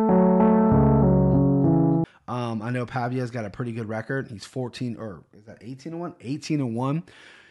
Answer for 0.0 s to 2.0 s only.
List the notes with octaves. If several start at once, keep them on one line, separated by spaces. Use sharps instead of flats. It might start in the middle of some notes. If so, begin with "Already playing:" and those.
Already playing: A3
F#3
A3
C#2
F#3
C#3
E3